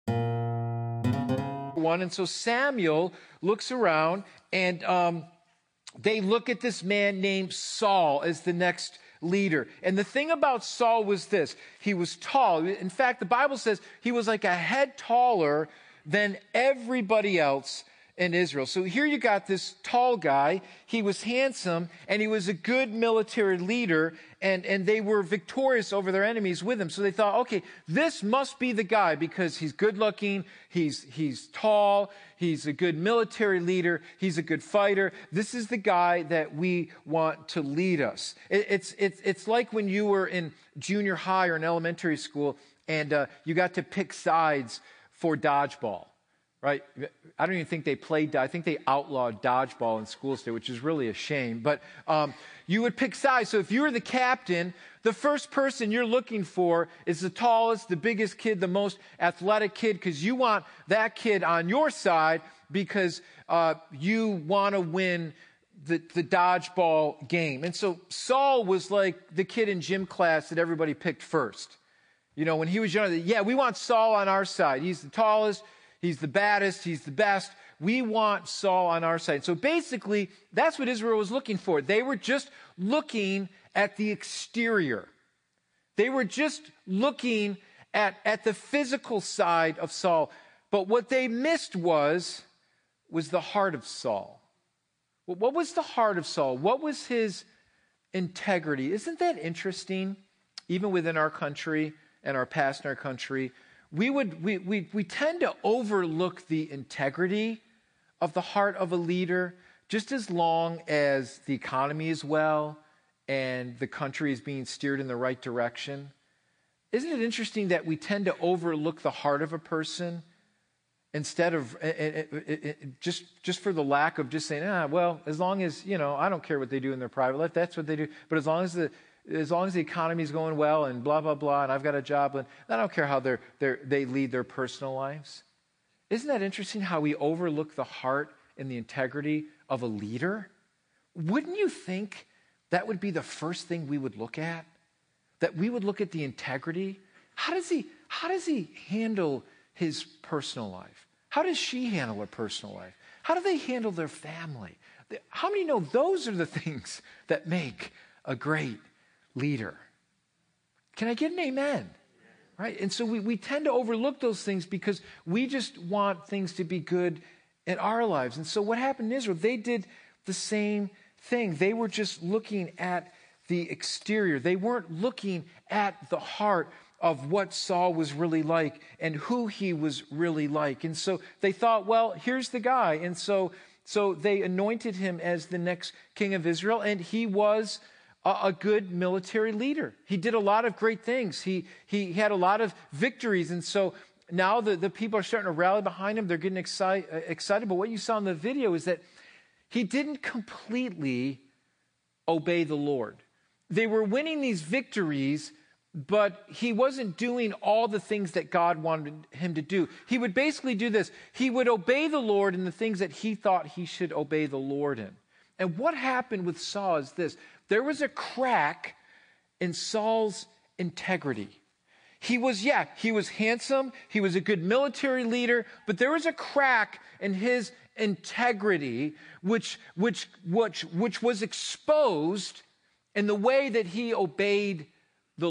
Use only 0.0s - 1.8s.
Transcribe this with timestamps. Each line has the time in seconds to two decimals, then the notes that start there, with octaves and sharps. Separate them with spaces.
0.08 A#2
1.04 B2
1.13 C#3
1.29 C3
1.38 C#3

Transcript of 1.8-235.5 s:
one. And so Samuel looks around and um, they look at this man named Saul as the next leader. And the thing about Saul was this he was tall. In fact, the Bible says he was like a head taller than everybody else in Israel. So here you got this tall guy. He was handsome and he was a good military leader and, and they were victorious over their enemies with him. So they thought, okay, this must be the guy because he's good looking. He's, he's tall. He's a good military leader. He's a good fighter. This is the guy that we want to lead us. It, it's, it's, it's like when you were in junior high or in elementary school and uh, you got to pick sides for dodgeball right? I don't even think they played, I think they outlawed dodgeball in schools today, which is really a shame. But um, you would pick sides. So if you were the captain, the first person you're looking for is the tallest, the biggest kid, the most athletic kid, because you want that kid on your side because uh, you want to win the, the dodgeball game. And so Saul was like the kid in gym class that everybody picked first. You know, when he was young, yeah, we want Saul on our side. He's the tallest, He's the baddest. He's the best. We want Saul on our side. So basically, that's what Israel was looking for. They were just looking at the exterior. They were just looking at, at the physical side of Saul. But what they missed was, was the heart of Saul. What was the heart of Saul? What was his integrity? Isn't that interesting? Even within our country and our past in our country, we, would, we, we, we tend to overlook the integrity of the heart of a leader just as long as the economy is well and the country is being steered in the right direction. Isn't it interesting that we tend to overlook the heart of a person instead of eh, eh, eh, just, just for the lack of just saying, ah, well, as long as, you know, I don't care what they do in their private life, that's what they do. But as long as the, as long as the economy is going well and blah, blah, blah, and I've got a job, and I don't care how they're, they're, they lead their personal lives. Isn't that interesting how we overlook the heart and the integrity of a leader? Wouldn't you think that would be the first thing we would look at? That we would look at the integrity? How does he, how does he handle his personal life? How does she handle her personal life? How do they handle their family? How many know those are the things that make a great leader. Can I get an amen? Right? And so we, we tend to overlook those things because we just want things to be good in our lives. And so what happened in Israel? They did the same thing. They were just looking at the exterior, they weren't looking at the heart of what Saul was really like and who he was really like. And so they thought, well, here's the guy. And so, so they anointed him as the next king of Israel, and he was a good military leader. He did a lot of great things. He, he had a lot of victories. And so now the, the people are starting to rally behind him. They're getting excited, uh, excited. But what you saw in the video is that he didn't completely obey the Lord. They were winning these victories, but he wasn't doing all the things that God wanted him to do. He would basically do this he would obey the Lord in the things that he thought he should obey the Lord in. And what happened with Saul is this there was a crack in Saul's integrity. He was, yeah, he was handsome. He was a good military leader, but there was a crack in his integrity, which, which, which, which was exposed in the way that he obeyed the